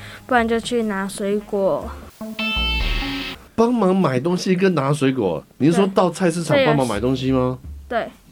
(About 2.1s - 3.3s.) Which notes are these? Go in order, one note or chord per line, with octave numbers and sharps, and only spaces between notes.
A3
A3 A4
A#1
D#1 F#3 C4
C#4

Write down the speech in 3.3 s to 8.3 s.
帮忙买东西跟拿水果，你是说到菜市场帮忙买东西吗？对，